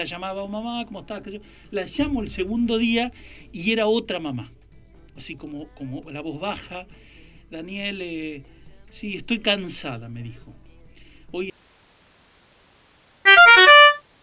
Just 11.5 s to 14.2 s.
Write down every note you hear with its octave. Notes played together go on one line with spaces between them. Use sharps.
G4
F5
A#4
F#4
D5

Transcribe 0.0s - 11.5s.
la llamaba, oh, mamá, ¿cómo estás? La llamo el segundo día y era otra mamá. Así como, como la voz baja. Daniel, eh, sí, estoy cansada, me dijo. Hoy